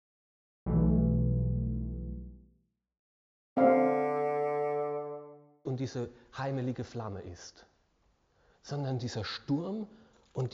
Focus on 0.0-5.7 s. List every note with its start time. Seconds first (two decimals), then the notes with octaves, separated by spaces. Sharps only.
0.66 B1 E3 G3 A3
3.57 D3 C4 F5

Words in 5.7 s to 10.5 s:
und diese heimelige Flamme ist, sondern dieser Sturm und